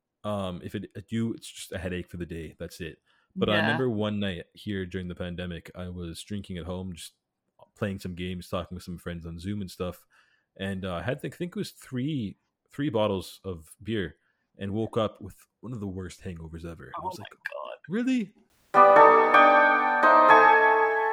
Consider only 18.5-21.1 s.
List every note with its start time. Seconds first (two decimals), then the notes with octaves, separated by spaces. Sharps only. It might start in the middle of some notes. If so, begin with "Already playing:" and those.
18.74 G3 B3 D5
18.96 D#4 A4 G#5 C#6
19.34 D4 G5 C#6 D#6
20.03 D#4 C5 E5
20.28 A4 E5 G#5 C#6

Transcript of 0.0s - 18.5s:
Um, if it, it do, it's just a headache for the day. That's it. But I remember one night here during the pandemic, I was drinking at home, just playing some games, talking with some friends on Zoom and stuff. And uh, I had, I think it was three three bottles of beer and woke up with one of the worst hangovers ever. I Oh was my like, god. really?